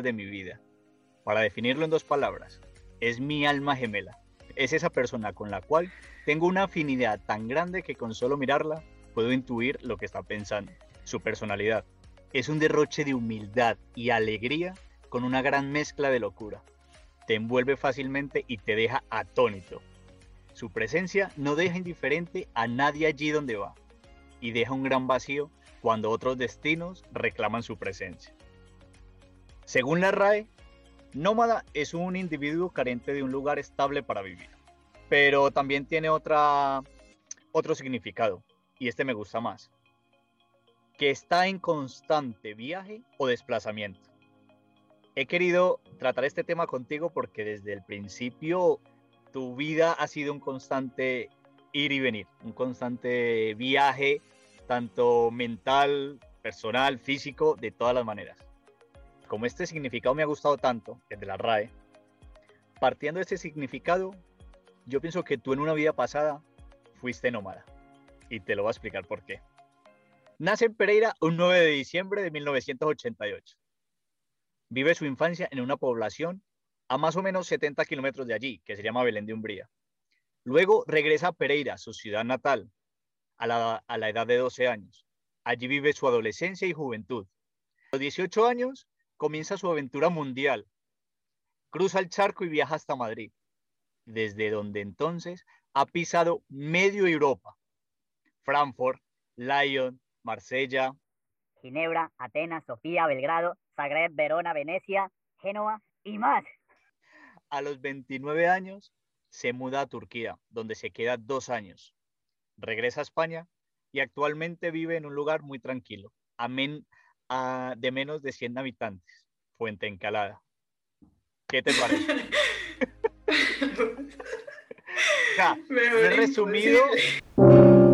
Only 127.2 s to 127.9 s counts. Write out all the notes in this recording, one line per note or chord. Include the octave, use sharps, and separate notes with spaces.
C3 G3 C#4 F4